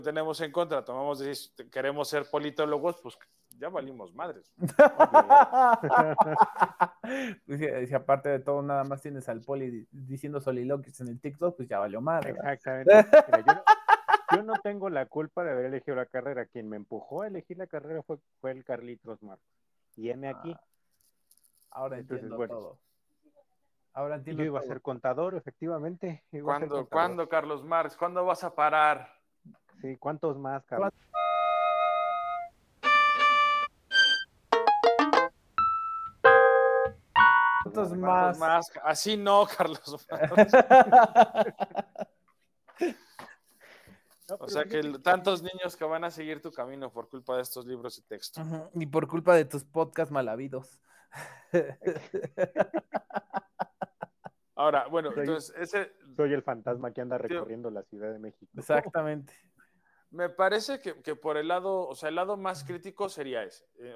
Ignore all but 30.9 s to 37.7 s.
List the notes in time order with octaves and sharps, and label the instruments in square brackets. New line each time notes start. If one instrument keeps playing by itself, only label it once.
[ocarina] D#5 [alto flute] F5 [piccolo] D#6
[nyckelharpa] D5
D5
[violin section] G6
[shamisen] A3 A#4
G#5
A#4 F5
D4 D#4
E3 G4 C5
[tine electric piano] E6
A#4 C5 G5 D#6 G#6
A#5 B5 C#6 F#6